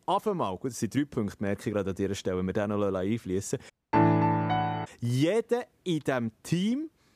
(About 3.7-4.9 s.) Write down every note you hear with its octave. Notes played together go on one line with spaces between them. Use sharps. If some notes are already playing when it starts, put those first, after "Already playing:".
A2 E3 D4 A5
A5
F#5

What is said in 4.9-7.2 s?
Jeder in diesem Team